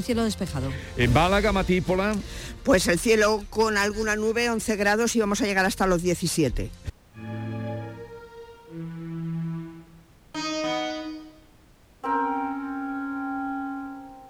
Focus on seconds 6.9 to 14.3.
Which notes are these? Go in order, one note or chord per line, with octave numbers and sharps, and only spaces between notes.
F2 A2 D5 G#5
A#4
E3
D#4
B3
C4 C#4 A#4 G5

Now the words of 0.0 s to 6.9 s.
cielo despejado. En Málaga, Matípola. Pues el cielo con alguna nube, 11 grados y vamos a llegar hasta los 17.